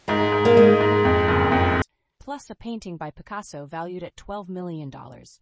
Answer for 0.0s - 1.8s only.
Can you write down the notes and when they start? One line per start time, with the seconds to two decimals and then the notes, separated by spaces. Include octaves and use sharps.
0.08 G#2 G#3
0.32 G#2
0.45 A#3
0.57 G#3 D#4
0.81 G#2
1.05 F2
1.28 F#1
1.52 F2